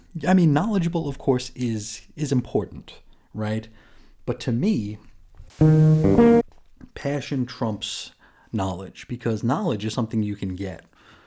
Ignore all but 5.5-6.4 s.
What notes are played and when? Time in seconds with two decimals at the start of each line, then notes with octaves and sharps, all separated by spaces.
5.61 D#3
6.04 G2
6.18 A#3